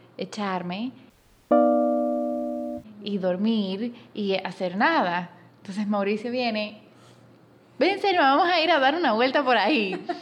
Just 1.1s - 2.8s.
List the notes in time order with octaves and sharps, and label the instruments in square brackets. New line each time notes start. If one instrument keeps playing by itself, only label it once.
[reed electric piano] B3 D#4 D5 F5